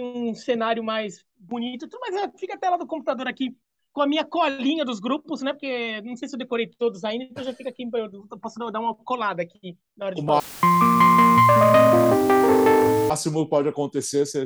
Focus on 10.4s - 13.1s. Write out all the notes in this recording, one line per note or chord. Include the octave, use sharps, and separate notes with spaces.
F3 C6
A#3 D6
F3 C6
A#3 C6
A#2 C6
D5
A3
D#5
C4 D#5
C4 F4
D#4 G4
C4 G4
A#4
C4 A4
D#4 A4
A2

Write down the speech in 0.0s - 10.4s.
um cenário mais bonito, mas é, fica a tela do computador aqui com a minha colinha dos grupos, né? Porque não sei se eu decorei todos ainda, então já fica aqui, eu posso dar uma colada aqui na hora de O falar.